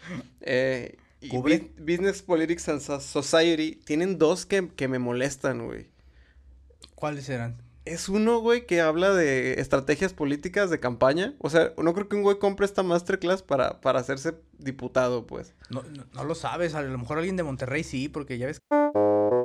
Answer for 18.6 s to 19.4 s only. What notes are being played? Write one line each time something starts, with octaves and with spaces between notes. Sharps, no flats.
D4
G#2
B2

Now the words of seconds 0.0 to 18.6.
Eh, y Business, Politics and So- Society tienen dos que, que me molestan, güey. ¿Cuáles eran? Es uno, güey, que habla de estrategias políticas de campaña. O sea, no creo que un güey compre esta masterclass para, para hacerse diputado, pues. No, no, no lo sabes, a lo mejor alguien de Monterrey sí, porque ya ves